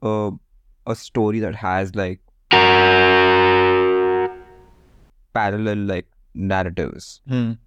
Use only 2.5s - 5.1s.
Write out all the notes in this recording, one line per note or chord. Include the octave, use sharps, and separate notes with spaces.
F#4 A#4